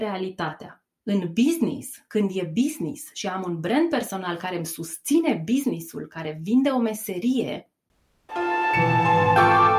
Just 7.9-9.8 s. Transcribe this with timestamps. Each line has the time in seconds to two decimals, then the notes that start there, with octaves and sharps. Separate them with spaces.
8.36 F4 A5
8.73 B2 E3 C#7 E7
9.05 G#1 G#5 C6
9.36 F4 A4 G5 C#6 D6